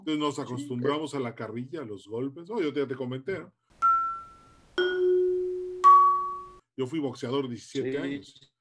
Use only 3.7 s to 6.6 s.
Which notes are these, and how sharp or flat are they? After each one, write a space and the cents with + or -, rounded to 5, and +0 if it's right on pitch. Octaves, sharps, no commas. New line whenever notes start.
E6 +40
F#4 -25
C#6 +35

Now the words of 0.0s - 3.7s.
Entonces nos acostumbramos a la carrilla, a los golpes. Yo ya te comenté, ¿no?